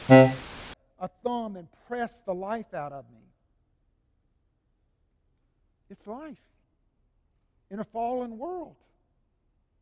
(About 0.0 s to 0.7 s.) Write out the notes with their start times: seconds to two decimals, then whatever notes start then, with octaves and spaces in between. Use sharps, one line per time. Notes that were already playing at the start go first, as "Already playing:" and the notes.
0.11 C3